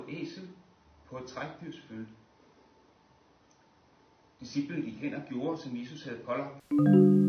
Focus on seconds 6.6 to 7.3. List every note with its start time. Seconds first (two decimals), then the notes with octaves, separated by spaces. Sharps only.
6.71 D4
6.79 D3
6.86 G3
6.93 F#4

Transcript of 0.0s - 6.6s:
et æsel, på et trækdyrs følge. Disciplen gik hen og gjorde, som Jesus havde pålagt